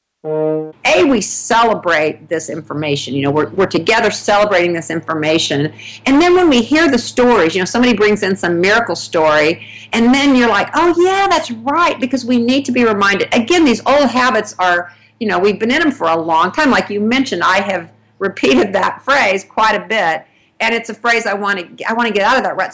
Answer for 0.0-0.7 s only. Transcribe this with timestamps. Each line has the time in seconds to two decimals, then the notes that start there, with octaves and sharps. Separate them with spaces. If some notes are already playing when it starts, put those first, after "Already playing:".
0.24 D#3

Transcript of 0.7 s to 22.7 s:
A, we celebrate this information. You know, we're, we're together celebrating this information. And then when we hear the stories, you know, somebody brings in some miracle story, and then you're like, oh, yeah, that's right, because we need to be reminded. Again, these old habits are, you know, we've been in them for a long time. Like you mentioned, I have repeated that phrase quite a bit and it's a phrase I want to I want to get out of that rut.